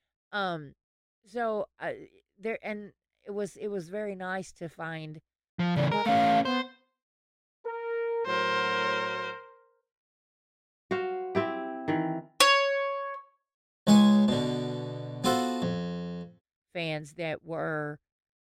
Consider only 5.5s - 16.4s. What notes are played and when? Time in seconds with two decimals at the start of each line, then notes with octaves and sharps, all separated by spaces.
5.59 F3
5.76 C#3 E3 D5
5.91 G#3 A#4
6.06 A3 C#4 F5
6.45 B3 C5
7.66 A#4
8.26 A2 F#3 A#4 C5
10.91 F#4 C5 F5
11.35 C4 E4 G4
11.88 D#3 E3
12.40 C#5
13.87 C#2 G#3 B4 C#5 G#5 C#6
14.28 B2 D3
15.24 B3 F4 F#4 A4 C5 F#5
15.62 F2